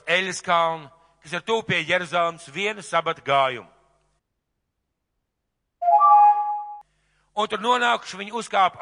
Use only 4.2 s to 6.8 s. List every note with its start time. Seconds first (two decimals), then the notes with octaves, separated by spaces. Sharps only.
5.82 F5
5.91 G#5
6.00 D6
6.09 G#5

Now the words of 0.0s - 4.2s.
Eļas kalnu, kas ir tuvu pie Jeruzālemes vienu sabatu gājumu.